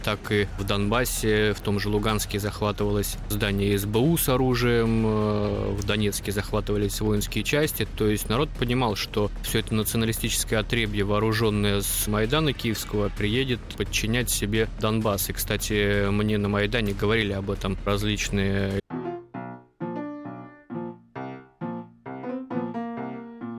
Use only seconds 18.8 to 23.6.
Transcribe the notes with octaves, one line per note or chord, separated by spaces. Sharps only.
E2 B2
F4
B1
A#2 F3
D4
B1
A#2 F3
C2
A#2 F3
C2
B3
C4
A#2 F3 B3
A#3
C2
A#2